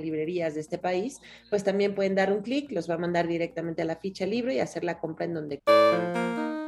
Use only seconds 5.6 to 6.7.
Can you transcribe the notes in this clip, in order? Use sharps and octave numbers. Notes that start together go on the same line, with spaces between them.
A2 D5
F3
A#3
D#4